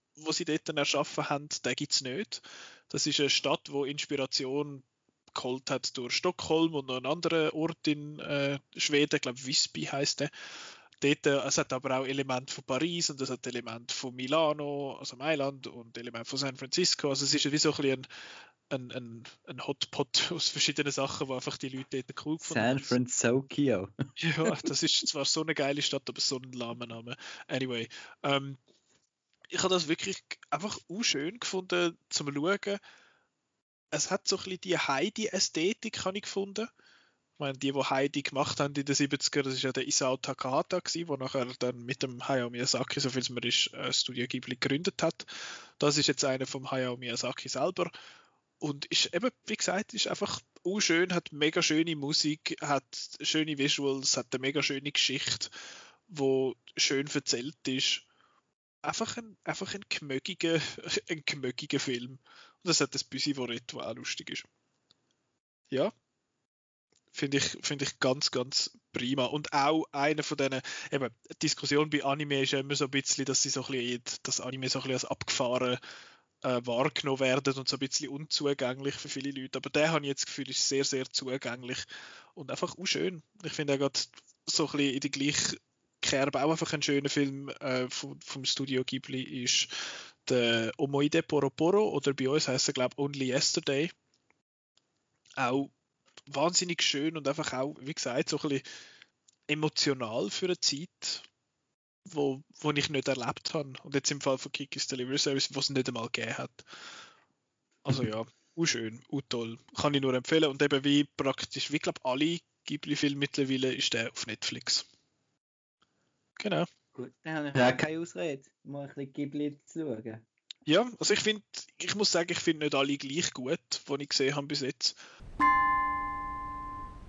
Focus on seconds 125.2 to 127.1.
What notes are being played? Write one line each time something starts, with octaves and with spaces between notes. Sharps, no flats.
D4 C6 A6 C7